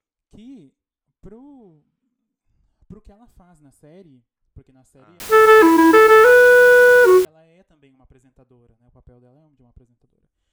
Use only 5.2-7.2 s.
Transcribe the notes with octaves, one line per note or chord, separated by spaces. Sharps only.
A4
A4
E4
E4
A4
A4
B4
F#4